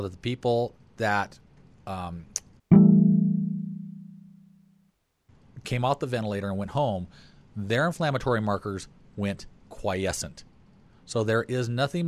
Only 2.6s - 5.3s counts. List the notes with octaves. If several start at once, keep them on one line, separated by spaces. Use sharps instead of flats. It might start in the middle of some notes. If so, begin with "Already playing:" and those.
E3 G3 A3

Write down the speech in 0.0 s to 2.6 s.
that the people that um,